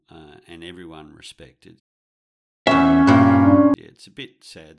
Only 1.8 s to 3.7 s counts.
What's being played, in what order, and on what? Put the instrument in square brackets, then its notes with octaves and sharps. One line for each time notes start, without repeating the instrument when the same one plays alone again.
[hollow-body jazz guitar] E2 E5 [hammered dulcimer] C#4
[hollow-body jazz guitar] G2 A#2
[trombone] D4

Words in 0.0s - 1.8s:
uh, and everyone respected.